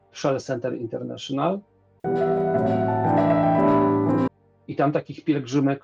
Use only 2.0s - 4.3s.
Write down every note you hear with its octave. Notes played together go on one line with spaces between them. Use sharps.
E3 G3 B3 F#5
E5
F#5
A2 F#3 C4 E5
F#5
A5
E3 A3 D4 G5
E5
E5
G5
A2 G3 B3 D4 B5
E3 G3 C4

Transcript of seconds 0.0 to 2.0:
w Shell Center International